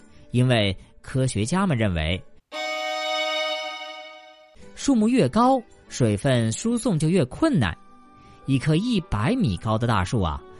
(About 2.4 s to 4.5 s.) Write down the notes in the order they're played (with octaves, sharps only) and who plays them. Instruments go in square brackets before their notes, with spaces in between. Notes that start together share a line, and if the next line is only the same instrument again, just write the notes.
[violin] D#4 F#5